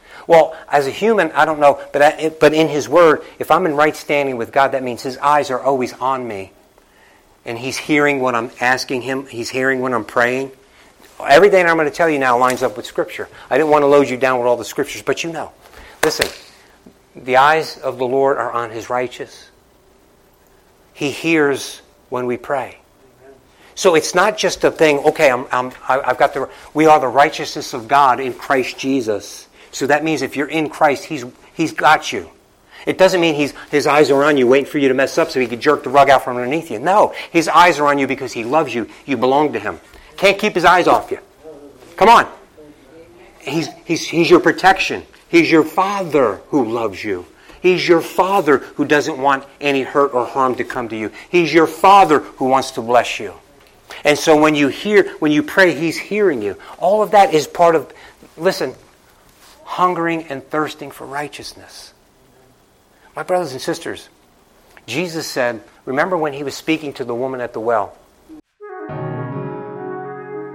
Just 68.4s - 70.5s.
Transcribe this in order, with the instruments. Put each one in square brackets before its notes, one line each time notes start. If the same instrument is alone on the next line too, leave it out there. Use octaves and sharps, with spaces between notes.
[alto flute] G#4
F#4
D#4
[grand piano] B2 D#3 [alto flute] C#4
[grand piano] B2
C#3
C#3 F#3
[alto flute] D#4
F#4
G#4
D#4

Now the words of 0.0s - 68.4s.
Well, as a human, I don't know, but, I, but in His Word, if I'm in right standing with God, that means His eyes are always on me. And He's hearing what I'm asking Him, He's hearing when I'm praying. Everything I'm going to tell you now lines up with Scripture. I didn't want to load you down with all the Scriptures, but you know. Listen, the eyes of the Lord are on His righteous. He hears when we pray. So it's not just a thing, okay, I'm, I'm, I've got the, we are the righteousness of God in Christ Jesus. So that means if you're in Christ, He's, he's got you. It doesn't mean he's, his eyes are on you waiting for you to mess up so he can jerk the rug out from underneath you. No, his eyes are on you because he loves you. You belong to him. Can't keep his eyes off you. Come on. He's, he's, he's your protection. He's your father who loves you. He's your father who doesn't want any hurt or harm to come to you. He's your father who wants to bless you. And so when you hear, when you pray, he's hearing you. All of that is part of, listen, hungering and thirsting for righteousness. My brothers and sisters, Jesus said, remember when he was speaking to the woman at the well,